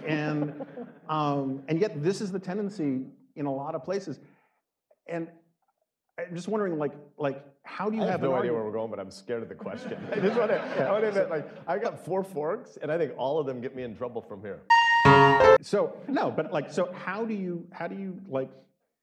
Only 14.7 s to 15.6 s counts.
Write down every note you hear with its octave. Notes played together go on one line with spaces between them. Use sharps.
A#5
C#3
A4 C5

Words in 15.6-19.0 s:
So no, but like, so how do you how do you like